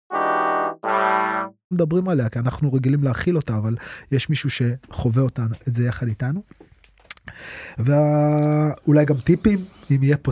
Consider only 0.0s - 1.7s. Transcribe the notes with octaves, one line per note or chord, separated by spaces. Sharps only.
E3 G#3 D4 D#4 F#4 G4
A2 G3